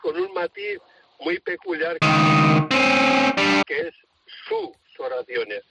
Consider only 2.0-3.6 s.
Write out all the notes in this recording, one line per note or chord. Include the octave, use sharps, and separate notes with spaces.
C#2 D#3
C4 C#4
G3 D4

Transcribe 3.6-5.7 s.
que es sus oraciones.